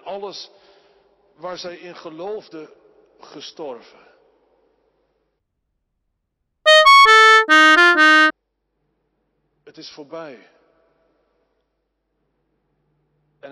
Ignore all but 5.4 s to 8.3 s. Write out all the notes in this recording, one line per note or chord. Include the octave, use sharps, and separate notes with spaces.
D#5
C#6
A4
D#4
F4
D#4